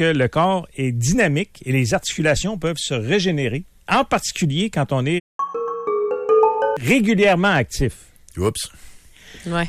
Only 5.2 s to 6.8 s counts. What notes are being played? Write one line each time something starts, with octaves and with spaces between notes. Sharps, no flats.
C#6
A#4
C#6
G#4
B4
A4
A5
C#5